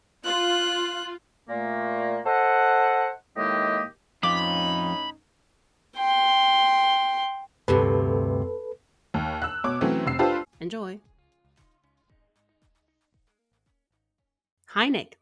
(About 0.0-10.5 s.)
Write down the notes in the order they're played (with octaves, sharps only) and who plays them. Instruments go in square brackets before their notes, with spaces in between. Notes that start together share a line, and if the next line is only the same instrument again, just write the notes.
[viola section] F4 [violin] F#6
[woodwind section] A#2 A3 A#3
A4 C5 D#5 F#5
A2 D#3 G#3 A#3 G4 D#5
[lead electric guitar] F2 F4 [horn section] A2 C#4 D#4 [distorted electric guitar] B5 [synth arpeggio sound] D6
[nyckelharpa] G5 C6
[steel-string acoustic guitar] D2 G2 C3 [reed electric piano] A4 B4
[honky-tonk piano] D#2
E6 F#6
B2 C#5 D6
E3 F#3 A3 C4 C#4
F1 C3 E6 C7
D4 F4 G4 A4 B4 C5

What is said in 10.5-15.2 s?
Enjoy! Hi, Nick.